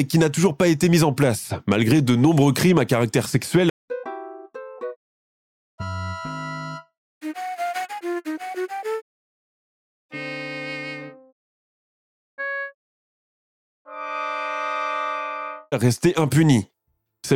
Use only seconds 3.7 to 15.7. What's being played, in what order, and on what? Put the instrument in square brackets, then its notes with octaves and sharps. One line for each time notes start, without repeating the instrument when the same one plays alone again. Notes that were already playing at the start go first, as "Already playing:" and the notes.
[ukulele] B4 C5
E4 F#4 G4 E5
A4 C5
F#4 B4 D#5
[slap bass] F#2 [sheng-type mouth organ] E5 B5 F6
[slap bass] D#3 C4
[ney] D#4
F#5
F5
F#5
G#5
F4
D#4
F#5
F#4
G5
A4
[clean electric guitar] D3 [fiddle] C4 [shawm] D#4
[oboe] C#5
[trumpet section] D4 C5 D#5 D6 D#6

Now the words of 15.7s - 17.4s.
restés impunis. C'est